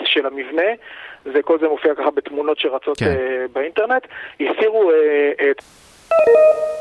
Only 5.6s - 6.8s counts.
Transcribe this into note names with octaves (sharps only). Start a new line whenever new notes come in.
E5
D#5
A#4
D#5